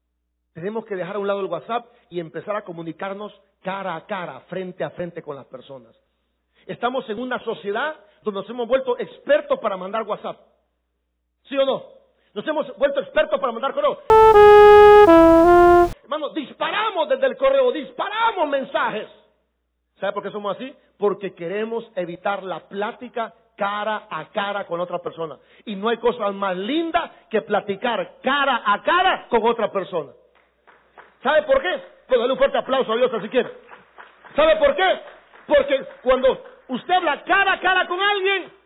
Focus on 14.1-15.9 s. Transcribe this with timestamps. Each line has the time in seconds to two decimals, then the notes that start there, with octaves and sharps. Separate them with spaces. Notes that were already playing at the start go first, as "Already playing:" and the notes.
Already playing: A4
14.34 G#4
15.07 E4
15.44 F4